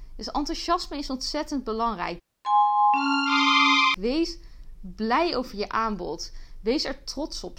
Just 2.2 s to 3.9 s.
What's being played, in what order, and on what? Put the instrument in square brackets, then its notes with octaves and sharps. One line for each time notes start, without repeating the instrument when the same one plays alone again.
[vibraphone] G#5 C6
[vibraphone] C#4 A5 [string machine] F6
[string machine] C6 D6 D#6